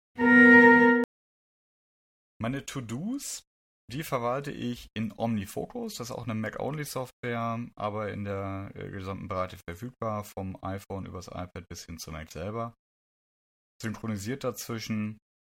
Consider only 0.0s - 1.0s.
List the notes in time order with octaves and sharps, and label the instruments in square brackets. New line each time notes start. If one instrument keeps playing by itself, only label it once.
[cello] B3 A#4